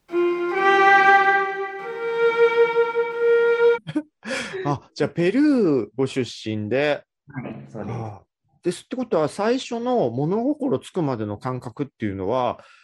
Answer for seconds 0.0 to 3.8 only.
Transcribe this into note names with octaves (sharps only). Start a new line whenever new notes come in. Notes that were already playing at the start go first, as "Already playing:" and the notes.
F4
G4
A#4
A#4